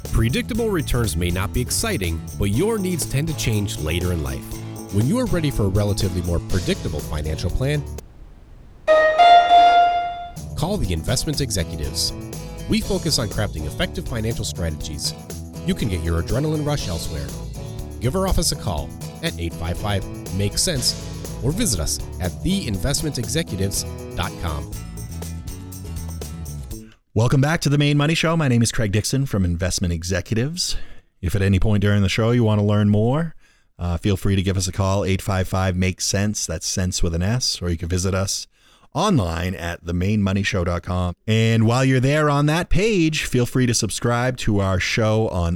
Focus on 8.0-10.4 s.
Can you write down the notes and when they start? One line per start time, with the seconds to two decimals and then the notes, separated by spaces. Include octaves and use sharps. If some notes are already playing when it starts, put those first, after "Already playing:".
8.88 D#5
9.19 F5
9.50 F5